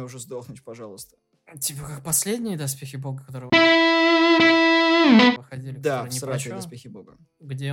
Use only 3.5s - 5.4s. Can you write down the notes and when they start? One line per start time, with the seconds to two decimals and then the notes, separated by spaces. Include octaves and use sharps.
3.53 E4
4.40 E4
5.12 A3
5.19 B3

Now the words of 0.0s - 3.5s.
уже сдохнуть, пожалуйста. Типа как последние доспехи бога, которые